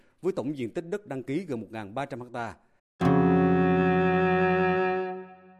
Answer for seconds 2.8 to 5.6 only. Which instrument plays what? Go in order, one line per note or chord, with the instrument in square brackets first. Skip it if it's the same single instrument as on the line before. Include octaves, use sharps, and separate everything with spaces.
[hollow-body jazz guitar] F2 C#3 [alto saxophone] F#3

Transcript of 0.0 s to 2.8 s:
với tổng diện tích đất đăng ký gần 1.300 ha.